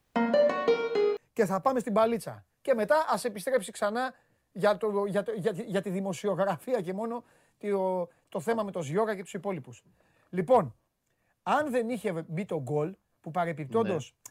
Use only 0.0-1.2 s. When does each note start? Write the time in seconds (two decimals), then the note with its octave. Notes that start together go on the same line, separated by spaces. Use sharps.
0.16 A#3
0.34 D5
0.49 F#4
0.68 A#4
0.95 G#4